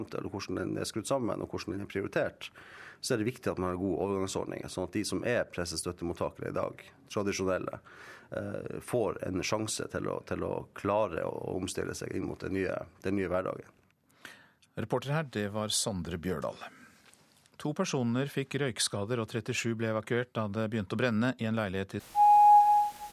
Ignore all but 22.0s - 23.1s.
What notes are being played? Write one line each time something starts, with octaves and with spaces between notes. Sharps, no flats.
G#5